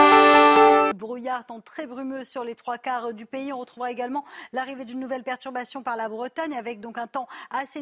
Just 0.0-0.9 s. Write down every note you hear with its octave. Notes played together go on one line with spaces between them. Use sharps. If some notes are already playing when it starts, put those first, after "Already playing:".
Already playing: D4 G4 D5 F#5 G5 D6
A4 A5
A4 A5
A4 A5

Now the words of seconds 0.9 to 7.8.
de brouillard, temps très brumeux sur les trois quarts du pays. On retrouvera également l'arrivée d'une nouvelle perturbation par la Bretagne, avec donc un temps assez